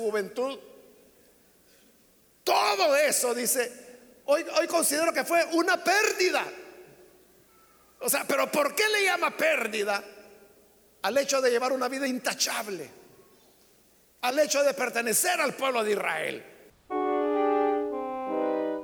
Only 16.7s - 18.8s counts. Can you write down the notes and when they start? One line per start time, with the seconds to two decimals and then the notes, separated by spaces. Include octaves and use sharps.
16.91 D4 F#4 G#4
17.35 G4
17.92 C4
18.27 G3 D#4 B4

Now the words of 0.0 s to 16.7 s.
juventud. Todo eso, dice, hoy, hoy considero que fue una pérdida. O sea, pero ¿por qué le llama pérdida al hecho de llevar una vida intachable? Al hecho de pertenecer al pueblo de Israel